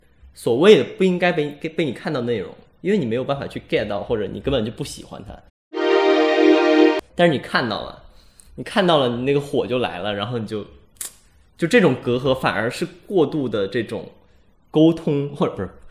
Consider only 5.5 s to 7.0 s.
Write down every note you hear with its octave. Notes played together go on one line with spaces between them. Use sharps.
D#4 F4 G4 A#4 D#5